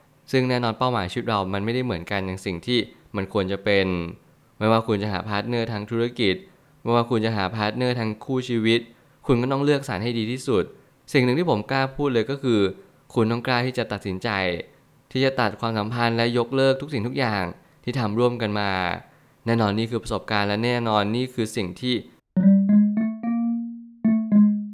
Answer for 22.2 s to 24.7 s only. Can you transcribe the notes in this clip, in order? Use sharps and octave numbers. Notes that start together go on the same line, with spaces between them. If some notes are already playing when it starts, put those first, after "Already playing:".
F#3
G3
G#3
A3
A#3
A3
G#3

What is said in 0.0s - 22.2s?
ซึ่งแน่นอนเป้าหมายชีวิตเรามันไม่ได้เหมือนกันอย่างสิ่งที่มันควรจะเป็น ไม่ว่าคุณจะหา partner ทางธุรกิจ ไม่ว่าคุณจะหา partner ทางคู่ชีวิต คุณก็ต้องเลือกสรรให้ดีที่สุดสิ่งหนึ่งที่ผมกล้าพูดเลยก็คือคุณต้องกล้าที่จะตัดสินใจที่จะตัดความสัมพันธ์และยกเลิกทุกสิ่งทุกอย่างที่ทำร่วมกันมาแน่นอนนี่คือประสบการณ์และแน่นอนนี่คือสิ่งที่